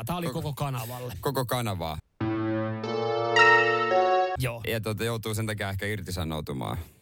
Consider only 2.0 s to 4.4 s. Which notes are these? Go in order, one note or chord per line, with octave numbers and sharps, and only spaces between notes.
A2
A#2 A4
A#5 E6
F#4 C#5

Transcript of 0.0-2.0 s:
Tämä oli koko kanavalle. Koko kanavaa.